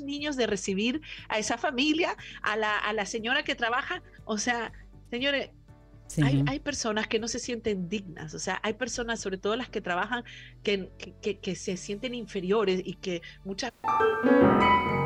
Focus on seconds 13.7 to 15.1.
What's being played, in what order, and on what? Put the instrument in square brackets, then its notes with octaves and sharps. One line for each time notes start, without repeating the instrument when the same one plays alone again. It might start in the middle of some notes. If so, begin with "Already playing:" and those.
[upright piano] A5 D6
A4 E6 G6
B3 C#4
E1 B1
B5 D#6 B6 C#7 F#7
F#1 C#7